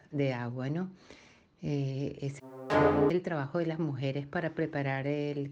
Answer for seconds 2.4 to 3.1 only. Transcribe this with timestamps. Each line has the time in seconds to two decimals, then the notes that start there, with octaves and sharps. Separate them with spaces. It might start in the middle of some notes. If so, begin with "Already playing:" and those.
Already playing: C3
2.70 F2 D3 G#3